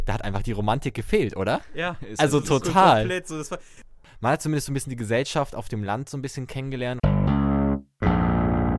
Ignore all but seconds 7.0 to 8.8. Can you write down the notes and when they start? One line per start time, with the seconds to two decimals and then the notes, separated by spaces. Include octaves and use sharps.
7.03 G1
7.27 C#2
8.02 A#1 F2 G#2